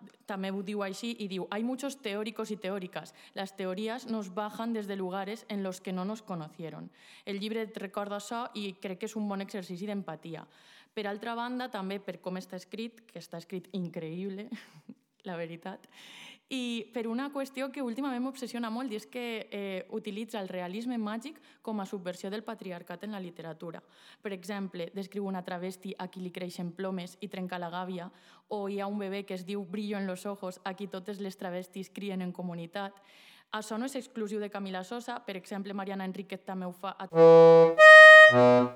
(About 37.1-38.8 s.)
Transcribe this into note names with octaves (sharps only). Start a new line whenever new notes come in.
E3
D#5
B2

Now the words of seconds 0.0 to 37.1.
també ho diu així y diu, hay muchos teóricos y teóricas. Las teorías nos bajan desde lugares en los que no nos conocieron. El llibre et recorda això i crec que és un bon exercici d'empatia. Per altra banda, també per com està escrit, que està escrit increïble, la veritat. I per una qüestió que últimament m'obsessiona molt i és que eh, utilitza el realisme màgic com a subversió del patriarcat en la literatura. Per exemple, descriu una travesti a qui li creixen plomes i trenca la gàbia, o hi ha un bebè que es diu brillo en los ojos, a qui totes les travestis crien en comunitat. Això no és exclusiu de Camila Sosa, per exemple, Mariana Enriquet també ho fa a